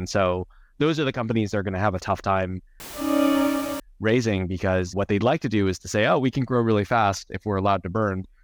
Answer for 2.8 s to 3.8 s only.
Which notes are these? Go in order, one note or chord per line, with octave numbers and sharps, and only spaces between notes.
C#4 D#4 D5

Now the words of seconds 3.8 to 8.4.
raising because what they'd like to do is to say, oh, we can grow really fast if we're allowed to burn,